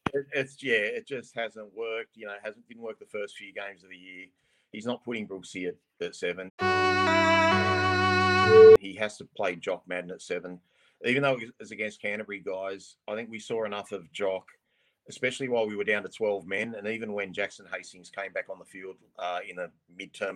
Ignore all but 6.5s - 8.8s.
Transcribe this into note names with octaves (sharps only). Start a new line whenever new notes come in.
G2 F#4
E4
G2 F#4
A2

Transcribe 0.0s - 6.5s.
It, it's yeah, it just hasn't worked. You know, it hasn't didn't work the first few games of the year. He's not putting Brooksy at, at seven.